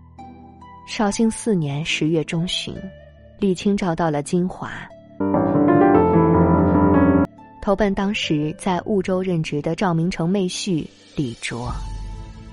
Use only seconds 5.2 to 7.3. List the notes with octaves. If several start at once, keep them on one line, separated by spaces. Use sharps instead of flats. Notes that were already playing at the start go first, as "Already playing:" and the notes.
Already playing: G2 A#4
A1
D3
F4
D3
G4
F1 A4
E3
F1
G2
G2
C#4